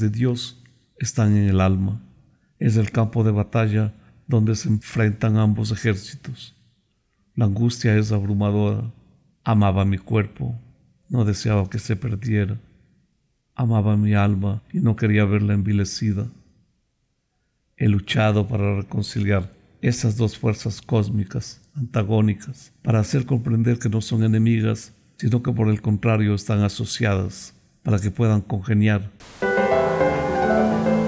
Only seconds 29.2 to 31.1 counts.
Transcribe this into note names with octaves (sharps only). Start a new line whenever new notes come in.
G3 B4
G3 C5
E2 E5
E2
D2 C5
D2
F#3
G5
A3 F#5
E5
A2 D5
E3
A2 C5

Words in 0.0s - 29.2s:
de Dios, están en el alma. Es el campo de batalla donde se enfrentan ambos ejércitos. La angustia es abrumadora. Amaba mi cuerpo, no deseaba que se perdiera. Amaba mi alma y no quería verla envilecida. He luchado para reconciliar esas dos fuerzas cósmicas, antagónicas, para hacer comprender que no son enemigas, sino que por el contrario están asociadas, para que puedan congeniar